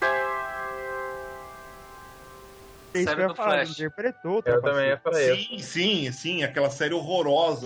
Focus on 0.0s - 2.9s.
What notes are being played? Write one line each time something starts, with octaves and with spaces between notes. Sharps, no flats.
G4 C5 E5 G#5